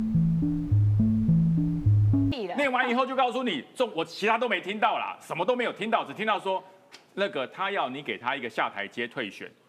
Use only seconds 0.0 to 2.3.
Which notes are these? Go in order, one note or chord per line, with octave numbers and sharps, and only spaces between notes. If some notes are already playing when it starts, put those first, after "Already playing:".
Already playing: A3
E3
D4
G#2
A3
E3
D4
G#2
C#4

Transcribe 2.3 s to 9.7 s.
念完以后就告诉你，中我其他都没听到啦，什么都没有听到，只听到说那个他要你给他一个下台阶退选，